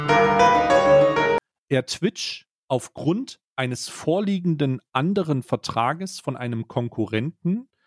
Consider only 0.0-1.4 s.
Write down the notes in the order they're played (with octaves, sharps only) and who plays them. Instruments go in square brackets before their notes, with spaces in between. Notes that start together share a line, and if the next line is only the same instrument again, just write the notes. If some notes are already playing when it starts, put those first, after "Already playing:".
Already playing: [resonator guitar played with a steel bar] D3
[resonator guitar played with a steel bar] G2 [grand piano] A#4
[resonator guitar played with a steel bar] A#3
[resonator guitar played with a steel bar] A#3 [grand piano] B4
[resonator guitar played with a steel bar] D#4
[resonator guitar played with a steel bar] G3 [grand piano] C#5
[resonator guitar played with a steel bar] D3
D#4
[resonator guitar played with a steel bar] G#3 [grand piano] A#4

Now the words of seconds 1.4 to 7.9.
er Twitch aufgrund eines vorliegenden anderen Vertrages von einem Konkurrenten